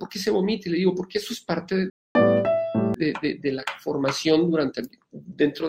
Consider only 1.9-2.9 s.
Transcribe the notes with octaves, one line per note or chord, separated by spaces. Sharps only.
A2 G3 B3 D5
E5
A2 G3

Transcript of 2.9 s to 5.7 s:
de, de la formación durante, dentro